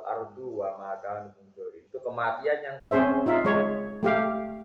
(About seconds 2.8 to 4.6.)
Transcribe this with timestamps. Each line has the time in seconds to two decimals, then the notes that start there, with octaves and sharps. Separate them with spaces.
2.91 C4 C#4 G#4 C5 E5
3.26 D#4 F4 E5
3.45 G#3 C#5
4.03 A3 G4 F5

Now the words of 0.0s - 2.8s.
ardu wa makan Itu kematian yang